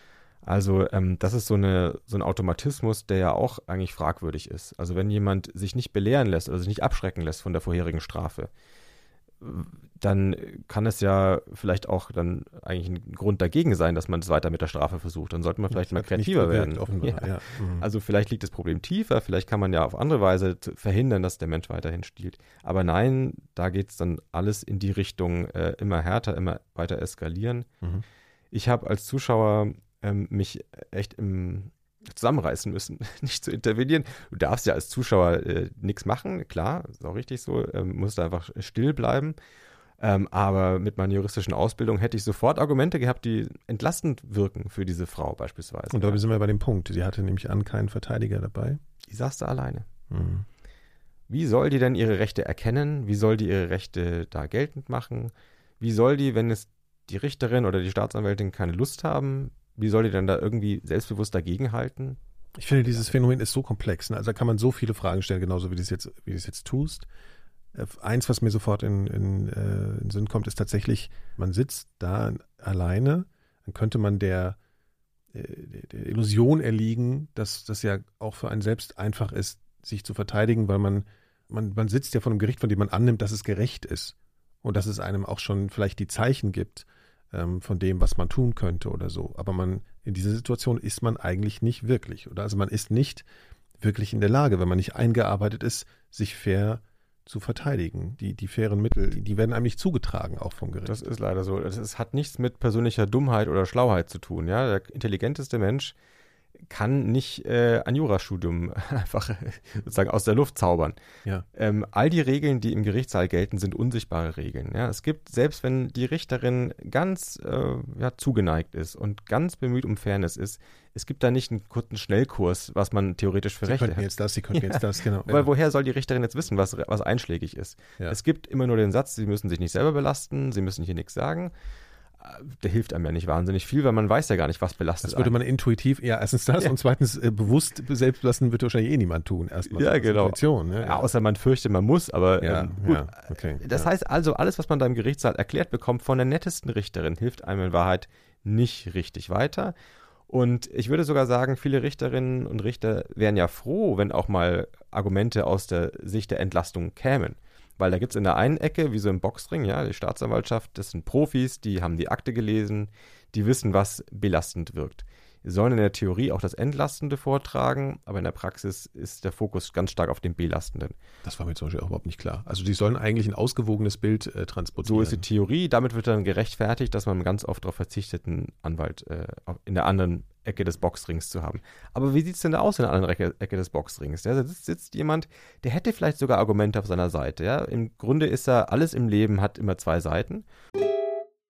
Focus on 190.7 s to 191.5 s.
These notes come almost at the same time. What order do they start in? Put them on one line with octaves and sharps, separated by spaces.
G4 G#4 E5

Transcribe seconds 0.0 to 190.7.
Also ähm, das ist so, eine, so ein Automatismus, der ja auch eigentlich fragwürdig ist. Also wenn jemand sich nicht belehren lässt oder sich nicht abschrecken lässt von der vorherigen Strafe, dann kann es ja vielleicht auch dann eigentlich ein Grund dagegen sein, dass man es weiter mit der Strafe versucht. Dann sollte man vielleicht mal kreativer werden. Ja. Ja. Mhm. Also vielleicht liegt das Problem tiefer, vielleicht kann man ja auf andere Weise verhindern, dass der Mensch weiterhin stiehlt. Aber nein, da geht's dann alles in die Richtung äh, immer härter, immer weiter eskalieren. Mhm. Ich habe als Zuschauer ähm, mich echt im zusammenreißen müssen, nicht zu intervenieren. Du darfst ja als Zuschauer äh, nichts machen, klar, ist auch richtig so, ähm, musst einfach still bleiben. Ähm, aber mit meiner juristischen Ausbildung hätte ich sofort Argumente gehabt, die entlastend wirken für diese Frau beispielsweise. Und da sind wir bei dem Punkt. Sie hatte nämlich an keinen Verteidiger dabei. Die saß da alleine. Mhm. Wie soll die denn ihre Rechte erkennen? Wie soll die ihre Rechte da geltend machen? Wie soll die, wenn es die Richterin oder die Staatsanwältin keine Lust haben, wie soll die denn da irgendwie selbstbewusst dagegenhalten? Ich finde, dieses Phänomen ist so komplex. Ne? Also da kann man so viele Fragen stellen, genauso wie du es jetzt, wie du es jetzt tust. Äh, eins, was mir sofort in, in, äh, in Sinn kommt, ist tatsächlich, man sitzt da alleine, dann könnte man der, äh, der Illusion erliegen, dass das ja auch für einen selbst einfach ist, sich zu verteidigen, weil man, man, man sitzt ja vor einem Gericht, von dem man annimmt, dass es gerecht ist und dass es einem auch schon vielleicht die Zeichen gibt, ähm, von dem, was man tun könnte oder so. Aber man, in dieser Situation ist man eigentlich nicht wirklich, oder? Also man ist nicht wirklich in der Lage, wenn man nicht eingearbeitet ist, sich fair zu verteidigen. Die, die fairen Mittel, die werden einem nicht zugetragen, auch vom Gericht. Das ist leider so. Es hat nichts mit persönlicher Dummheit oder Schlauheit zu tun, ja. Der intelligenteste Mensch kann nicht äh, ein Jurastudium einfach sozusagen aus der Luft zaubern. Ja. Ähm, all die Regeln, die im Gerichtssaal gelten, sind unsichtbare Regeln. Ja, es gibt, selbst wenn die Richterin ganz äh, ja, zugeneigt ist und ganz bemüht um Fairness ist, es gibt da nicht einen kurzen Schnellkurs, was man theoretisch für Sie Rechte hat. jetzt das, Sie könnten Ja. jetzt das, genau. Weil woher soll die Richterin jetzt wissen, was, was einschlägig ist? Ja. Es gibt immer nur den Satz, sie müssen sich nicht selber belasten, sie müssen hier nichts sagen. Der hilft einem ja nicht wahnsinnig viel, weil man weiß ja gar nicht, was belastet Das würde man intuitiv, ja, erstens das Ja. und zweitens äh, bewusst selbst lassen wird wahrscheinlich eh niemand tun. Erstmal Ja, genau. Ne? Ja, außer man fürchtet, man muss, aber Ja, ähm, gut. ja, okay, Das heißt also, alles, was man da im Gerichtssaal erklärt bekommt von der nettesten Richterin, hilft einem in Wahrheit nicht richtig weiter. Und ich würde sogar sagen, viele Richterinnen und Richter wären ja froh, wenn auch mal Argumente aus der Sicht der Entlastung kämen. Weil da gibt's in der einen Ecke, wie so im Boxring, ja, die Staatsanwaltschaft, das sind Profis, die haben die Akte gelesen, die wissen, was belastend wirkt. Sie sollen in der Theorie auch das Entlastende vortragen, aber in der Praxis ist der Fokus ganz stark auf dem Belastenden. Das war mir zum Beispiel auch überhaupt nicht klar. Also die sollen eigentlich ein ausgewogenes Bild äh, transportieren. So ist die Theorie. Damit wird dann gerechtfertigt, dass man ganz oft darauf verzichtet, einen Anwalt äh, in der anderen Ecke des Boxrings zu haben. Aber wie sieht's denn da aus in der anderen Ecke, Ecke des Boxrings? Ja, da sitzt, sitzt jemand, der hätte vielleicht sogar Argumente auf seiner Seite. Ja, im Grunde ist er alles im Leben hat immer zwei Seiten.